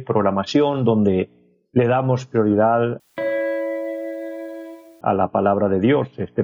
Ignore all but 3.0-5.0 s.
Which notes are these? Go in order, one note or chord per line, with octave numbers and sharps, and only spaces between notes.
E4 C#5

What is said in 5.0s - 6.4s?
a la palabra de Dios. Este